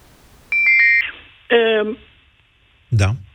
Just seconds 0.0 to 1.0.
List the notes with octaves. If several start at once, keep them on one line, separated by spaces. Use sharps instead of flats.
D7
C7
A#6